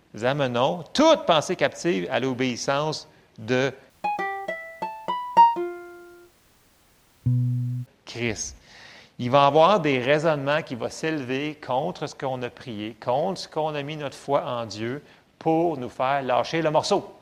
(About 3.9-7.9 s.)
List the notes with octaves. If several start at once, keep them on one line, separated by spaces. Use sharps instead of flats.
G#5
G4
E5
A5
B5
A#5
F4
B2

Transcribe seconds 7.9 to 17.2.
Christ. Il va y avoir des raisonnements qui vont s'élever contre ce qu'on a prié, contre ce qu'on a mis notre foi en Dieu pour nous faire lâcher le morceau.